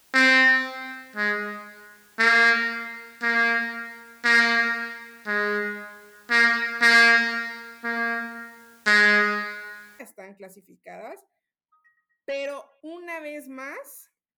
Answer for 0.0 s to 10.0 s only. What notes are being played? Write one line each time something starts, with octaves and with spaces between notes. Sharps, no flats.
C4
G#3
A#3
A#3
A#3
G#3
A#3
A#3
A#3
G#3